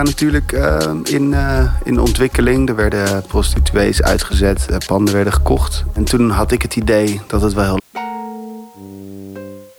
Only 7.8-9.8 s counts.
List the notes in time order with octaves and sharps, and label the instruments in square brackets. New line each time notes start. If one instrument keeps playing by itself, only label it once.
[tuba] A3 [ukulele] A#4 F#5 A#5
[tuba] G2
[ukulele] C5